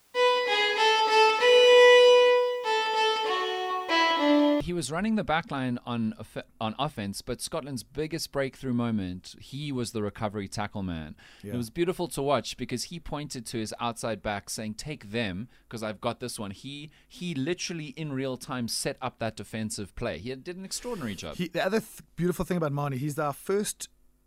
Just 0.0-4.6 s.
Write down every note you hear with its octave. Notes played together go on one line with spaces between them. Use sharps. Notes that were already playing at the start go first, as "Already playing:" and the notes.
B4
G#4
A4
A4
B4
A4
A4
F#4
E4
D4